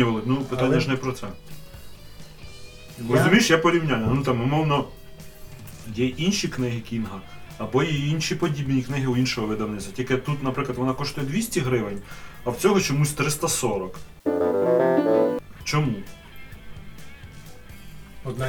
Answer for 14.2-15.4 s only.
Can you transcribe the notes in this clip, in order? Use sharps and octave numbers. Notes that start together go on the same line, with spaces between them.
F2 D4
F2 B3
G2
B2 F3
C3 F3
D4
A2
B3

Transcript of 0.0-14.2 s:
Володь, ну питання Але- ж не про це. Я- Розумієш, я порівняння. Ну там, умовно, є інші книги Кінга, або є інші подібні книги у іншого видавництва. Тільки тут, наприклад, вона коштує 200 гривень, а в цього чомусь 340.